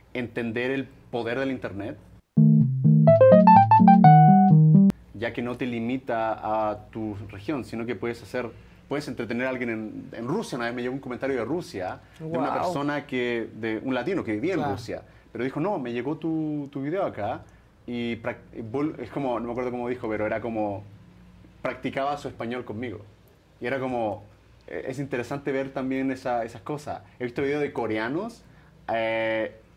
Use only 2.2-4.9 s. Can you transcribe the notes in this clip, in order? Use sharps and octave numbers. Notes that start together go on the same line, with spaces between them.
D#3 A3
C3
D#3 A3
A2 E5
C5
F#3 A3 D#5
A5
A2 G5
A5
F#3 A3
G5
D#3 F#5
G3
D#3
G3